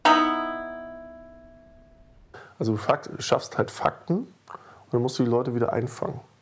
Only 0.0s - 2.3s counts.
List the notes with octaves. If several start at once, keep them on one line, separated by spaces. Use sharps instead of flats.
B3 D#4 E4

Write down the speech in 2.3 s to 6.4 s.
Also du Fakt, schaffst halt Fakten und dann musst du die Leute wieder einfangen.